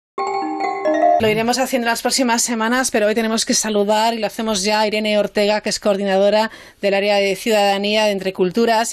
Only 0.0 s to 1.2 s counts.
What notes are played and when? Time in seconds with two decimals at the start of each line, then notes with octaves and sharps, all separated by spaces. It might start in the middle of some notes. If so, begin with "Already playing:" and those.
0.18 G4 G5
0.27 G#5
0.34 G5
0.42 D#4
0.60 G5
0.64 G4 F#5
0.85 D#4 D#5
0.94 E5
1.02 F5